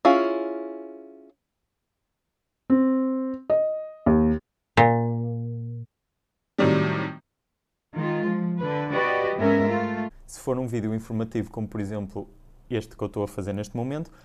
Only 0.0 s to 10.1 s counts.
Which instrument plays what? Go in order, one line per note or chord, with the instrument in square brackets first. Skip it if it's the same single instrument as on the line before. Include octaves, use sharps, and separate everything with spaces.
[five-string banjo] C#4 E4 F4 G#4
[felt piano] C4
D#5
D#2
[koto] A#2
[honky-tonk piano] A2 C3 D#3 F#3 G3
[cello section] D#3 G#3 F4
F3
D3 B4
F#4 G4 B4 D5 D#5
G#2 B3 C#4 A#4 E5
A3 F4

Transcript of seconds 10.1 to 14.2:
se for um vídeo informativo, como por exemplo este que eu estou a fazer neste momento,